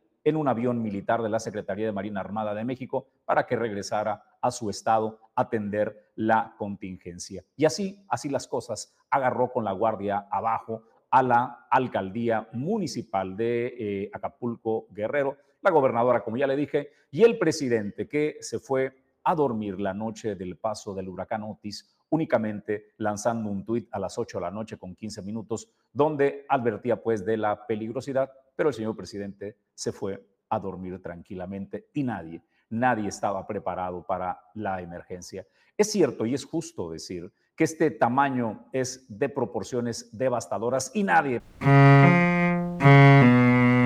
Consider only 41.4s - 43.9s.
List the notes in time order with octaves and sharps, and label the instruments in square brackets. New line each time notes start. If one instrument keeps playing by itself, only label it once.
[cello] C#3
F3
C#3
B2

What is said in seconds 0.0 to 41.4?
en un avión militar de la Secretaría de Marina Armada de México para que regresara a su estado a atender la contingencia. Y así, así las cosas, agarró con la guardia abajo a la alcaldía municipal de eh, Acapulco Guerrero, la gobernadora, como ya le dije, y el presidente que se fue a dormir la noche del paso del huracán Otis, únicamente lanzando un tuit a las 8 de la noche con 15 minutos, donde advertía pues de la peligrosidad, pero el señor presidente se fue a dormir tranquilamente y nadie, nadie estaba preparado para la emergencia. Es cierto y es justo decir que este tamaño es de proporciones devastadoras y nadie